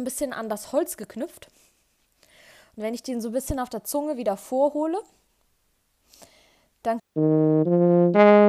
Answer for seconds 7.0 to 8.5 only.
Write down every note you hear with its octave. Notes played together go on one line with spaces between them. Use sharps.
D#3
F3
G#3